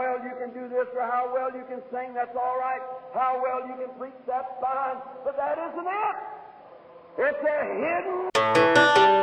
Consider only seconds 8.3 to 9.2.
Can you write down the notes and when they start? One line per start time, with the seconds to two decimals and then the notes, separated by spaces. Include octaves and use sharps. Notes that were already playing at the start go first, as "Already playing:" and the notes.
8.35 A2
8.55 E3
8.75 D4
8.96 G3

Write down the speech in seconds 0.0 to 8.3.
well you can do this or how well you can sing, that's all right. How well you can preach, that's fine. But that isn't it. It's a hidden